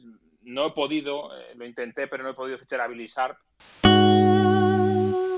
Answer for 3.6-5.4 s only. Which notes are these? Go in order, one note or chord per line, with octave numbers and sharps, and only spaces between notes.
G#2 F#4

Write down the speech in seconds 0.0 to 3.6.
no he podido, lo intenté, pero no he podido fichar a Billy Sharp.